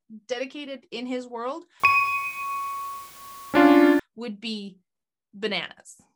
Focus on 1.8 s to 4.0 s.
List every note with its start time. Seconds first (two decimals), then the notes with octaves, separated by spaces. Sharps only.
1.84 C#6 D#7
3.54 C#4 D4 F4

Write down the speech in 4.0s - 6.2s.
would be bananas